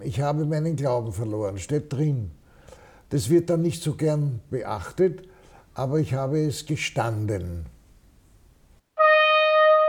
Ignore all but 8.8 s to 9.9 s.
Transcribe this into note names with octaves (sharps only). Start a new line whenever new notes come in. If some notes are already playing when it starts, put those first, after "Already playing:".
D#5